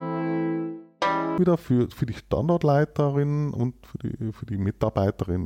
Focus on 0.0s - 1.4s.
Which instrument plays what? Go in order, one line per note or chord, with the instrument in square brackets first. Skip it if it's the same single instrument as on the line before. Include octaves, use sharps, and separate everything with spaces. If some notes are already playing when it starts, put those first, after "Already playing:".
Already playing: [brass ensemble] E3 A3 C4 E4
[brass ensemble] E3 G#3 C#4 E4 [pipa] G3